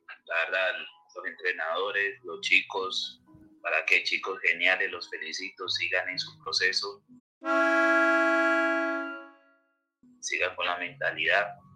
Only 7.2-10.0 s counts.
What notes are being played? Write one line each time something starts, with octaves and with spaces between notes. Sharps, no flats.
C#4 E4